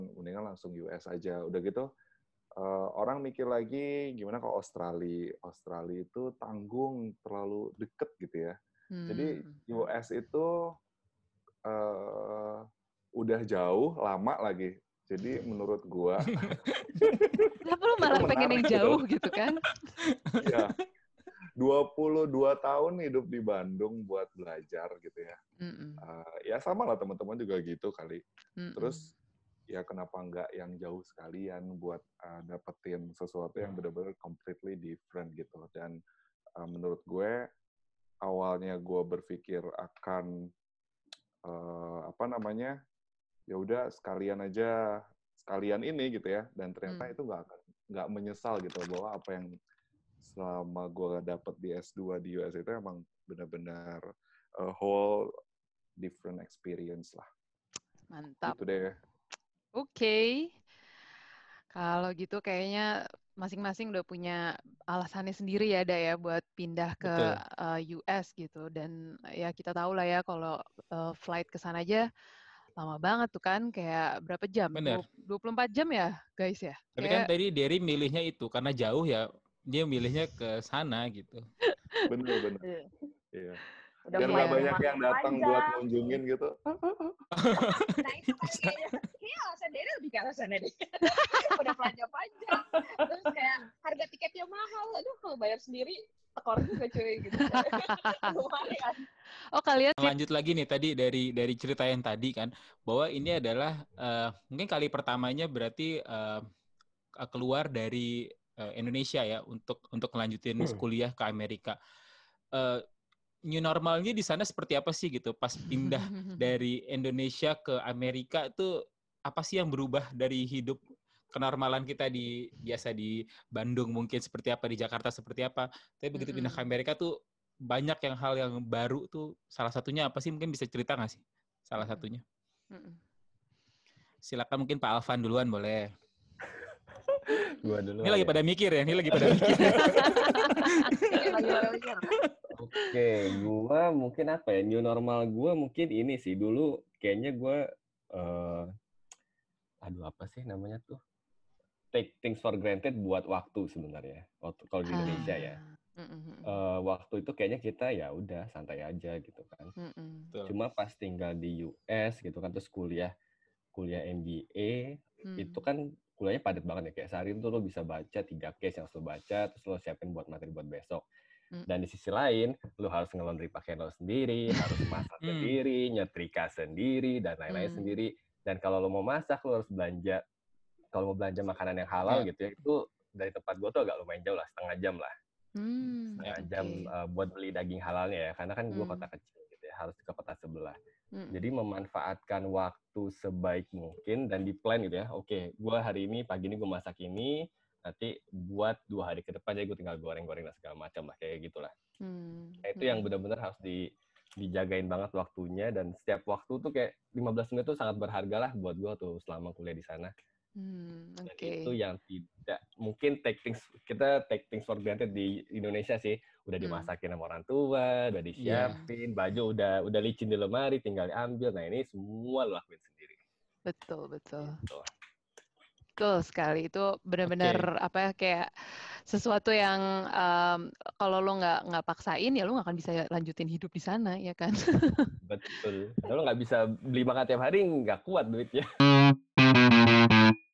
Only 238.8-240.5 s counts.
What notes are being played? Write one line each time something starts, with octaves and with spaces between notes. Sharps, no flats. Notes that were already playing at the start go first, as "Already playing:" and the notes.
Already playing: C#3
C3
B2
A#2
A#2
A2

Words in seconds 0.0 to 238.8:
mendingan langsung US aja. Udah gitu, eh, orang mikir lagi gimana kalau Australia. Australia itu tanggung, terlalu deket gitu ya. Jadi Hmm. US itu eh, udah jauh, lama lagi. Jadi menurut gua, Kenapa lu malah pengen yang menarik gitu. jauh gitu kan? ya 22 tahun hidup di Bandung buat belajar gitu ya. Mm-mm. Eh, ya sama lah teman-teman juga gitu kali. Mm-mm. Terus ya kenapa nggak yang jauh sekalian buat uh, dapetin sesuatu yang benar-benar completely different gitu dan uh, menurut gue awalnya gue berpikir akan uh, apa namanya ya udah sekalian aja sekalian ini gitu ya dan ternyata Hmm. itu nggak akan nggak menyesal gitu bahwa apa yang selama gue dapet di S2 di US itu emang benar-benar a whole different experience lah. Mantap. Itu deh. Oke. Okay. Kalau gitu kayaknya masing-masing udah punya alasannya sendiri ya, Da ya, buat pindah ke uh, eh, US gitu. Dan ya kita tahu lah ya kalau uh, flight ke sana aja lama banget tuh kan, kayak berapa jam? Bener. 24 jam ya, guys ya? Tapi kan kayak... kan tadi Derry milihnya itu, karena jauh ya, dia milihnya ke sana gitu. Bener, bener. Iya. iya. Udah Biar nggak banyak yang datang buat ngunjungin gitu. nah itu kan kayaknya, kayaknya alasan Dere lebih ke alasannya deh. Udah panjang-panjang. Terus kayak harga tiketnya mahal. Aduh kalau bayar sendiri tekor juga cuy gitu. oh kalian lanjut lagi nih tadi dari dari cerita yang tadi kan bahwa ini adalah uh, mungkin kali pertamanya berarti uh, keluar dari uh, Indonesia ya untuk untuk melanjutin hmm. kuliah ke Amerika. Uh, new normalnya di sana seperti apa sih gitu pas pindah dari Indonesia ke Amerika itu apa sih yang berubah dari hidup kenormalan kita di biasa di Bandung mungkin seperti apa di Jakarta seperti apa. Tapi begitu pindah ke Amerika tuh banyak yang hal yang baru tuh. Salah satunya apa sih? Mungkin bisa cerita nggak sih? Salah satunya. Silakan mungkin Pak Alvan duluan boleh. Gua dulu ini lagi ya. pada mikir ya ini lagi pada mikir. Oke, gua mungkin apa ya? New normal gua mungkin ini sih. Dulu kayaknya gua uh, aduh apa sih namanya tuh? Take things for granted buat waktu sebenarnya. Waktu kalau di Indonesia ya. Uh, waktu itu kayaknya kita ya udah santai aja gitu kan. Cuma pas tinggal di US gitu kan terus kuliah kuliah MBA mm. itu kan kuliahnya padat banget ya kayak sehari itu lo bisa baca tiga case yang lo baca terus lo siapin buat materi buat besok dan di sisi lain, lu harus ngelondri pakaian lo sendiri, harus masak mm. sendiri, nyetrika sendiri, dan lain-lain mm. sendiri. Dan kalau lo mau masak, lo harus belanja. Kalau mau belanja makanan yang halal yeah. gitu ya, itu dari tempat gue tuh agak lumayan jauh lah, setengah jam lah. Mm. Setengah okay. jam uh, buat beli daging halalnya ya, karena kan gue mm. kota kecil gitu ya, harus ke kota sebelah. Mm. Jadi memanfaatkan waktu sebaik mungkin dan di plan gitu ya. Oke, okay, gue hari ini pagi ini gue masak ini, nanti buat dua hari ke depan jadi gue tinggal goreng-goreng dan segala macam lah kayak gitulah. Hmm. Nah, itu hmm. yang benar-benar harus di dijagain banget waktunya dan setiap waktu tuh kayak 15 menit tuh sangat berharga lah buat gue tuh selama kuliah di sana. Hmm, okay. Dan itu yang tidak mungkin take things kita take things for granted di Indonesia sih udah hmm. dimasakin sama orang tua, udah disiapin, yeah. baju udah udah licin di lemari, tinggal diambil. Nah ini semua lo lakuin sendiri. Betul betul. Gitu. Betul sekali itu benar-benar okay. apa ya kayak sesuatu yang um, kalau lo nggak nggak paksain ya lo nggak akan bisa lanjutin hidup di sana ya kan. Betul. Kalau nggak bisa beli makan tiap hari nggak kuat duitnya.